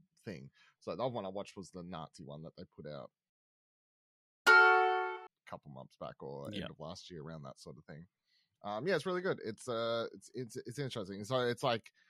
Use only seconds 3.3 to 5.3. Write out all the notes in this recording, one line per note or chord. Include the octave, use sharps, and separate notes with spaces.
F#4 A4 F6